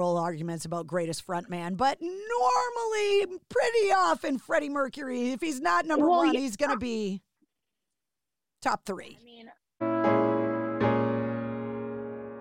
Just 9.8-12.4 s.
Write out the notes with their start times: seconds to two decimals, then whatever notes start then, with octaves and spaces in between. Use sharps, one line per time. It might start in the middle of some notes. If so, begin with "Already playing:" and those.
Already playing: A#2 C#4 E4
10.04 A#2 G#3 C#4 G#4
10.80 A#2 G#3 C#4 G#4